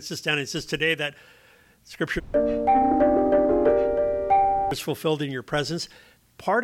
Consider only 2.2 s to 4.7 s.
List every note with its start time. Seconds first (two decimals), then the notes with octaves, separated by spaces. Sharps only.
2.34 A#3 D4 D5
2.67 G5
2.74 C4
2.82 D4
2.91 D#4
3.00 D4 F4 D5
3.16 D#4 G4
3.32 D#4 G4 D5
3.49 F4 G#4
3.65 G4 A#4 D5
3.97 D5
4.30 G5